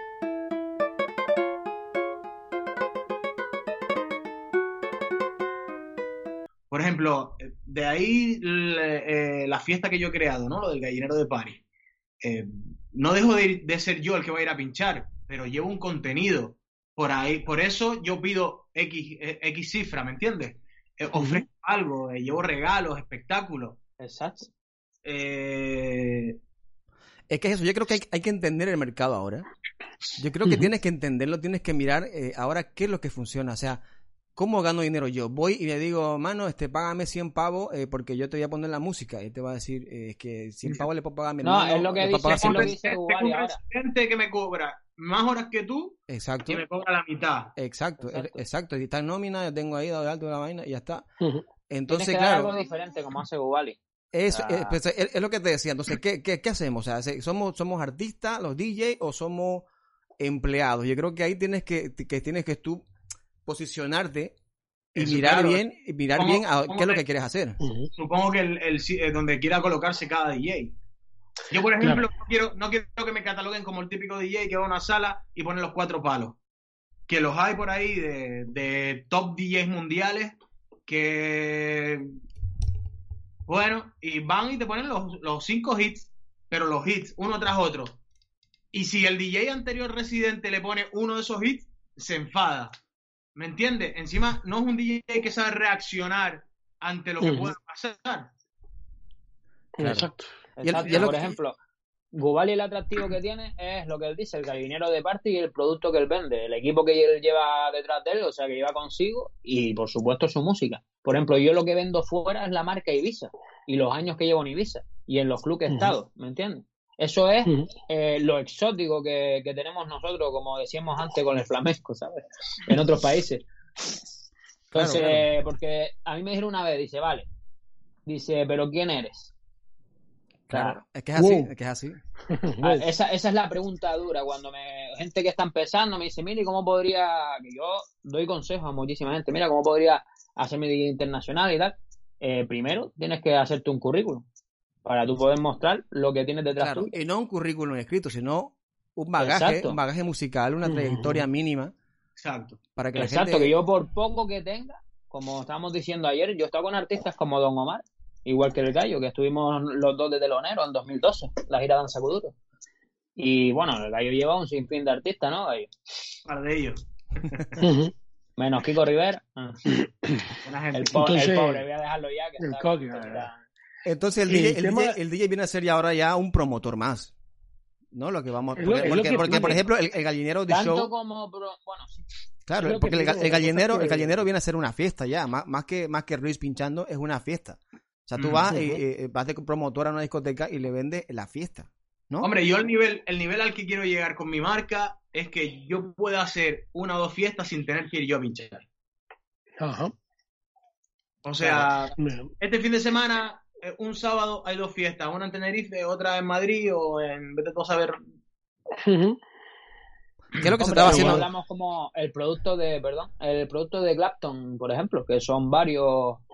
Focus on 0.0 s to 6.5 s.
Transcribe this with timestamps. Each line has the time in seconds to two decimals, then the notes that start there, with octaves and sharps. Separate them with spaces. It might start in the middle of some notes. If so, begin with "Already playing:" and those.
Already playing: A4
0.22 E4
0.51 E4
0.80 A4 D5
0.99 C#5
1.08 A4
1.18 C5
1.28 D5
1.36 F4 C#5
1.66 G#4
1.95 F4 C#5
2.24 G#4
2.52 F4 C5
2.67 C5
2.77 B4
2.80 G#4 C5
2.95 C5
3.09 G#4 C5
3.24 C#5
3.38 B4 C5
3.53 C#5
3.67 A4 D#5
3.82 C5
3.89 C#5
3.95 D#4 C5
4.11 C#5
4.25 A4
4.53 F#4
4.82 A4 C#5
4.92 C5
5.01 C#5
5.11 F#4
5.20 C5
5.39 F#4 C5
5.68 D#4
5.98 B4
6.25 E4